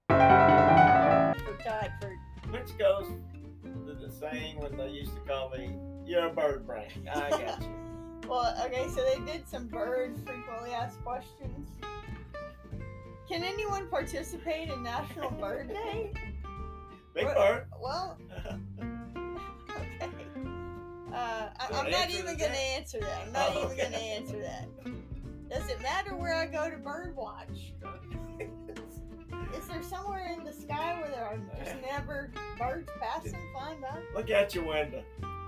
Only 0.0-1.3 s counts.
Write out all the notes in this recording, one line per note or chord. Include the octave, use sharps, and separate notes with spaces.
F#1 E5
G5
G3 F#5
E5
D3 F#5
E5
E2 G5
F#5
A1 F#5
E5
D5
A1 E5